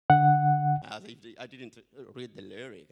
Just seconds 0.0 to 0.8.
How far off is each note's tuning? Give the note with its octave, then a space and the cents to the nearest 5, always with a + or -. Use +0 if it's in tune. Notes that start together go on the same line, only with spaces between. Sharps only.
D3 +0 F#5 +0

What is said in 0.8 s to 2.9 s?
I, didn't read the lyric.